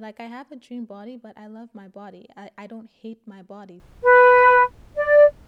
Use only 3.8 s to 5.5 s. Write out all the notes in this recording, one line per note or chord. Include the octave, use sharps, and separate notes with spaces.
B4
D5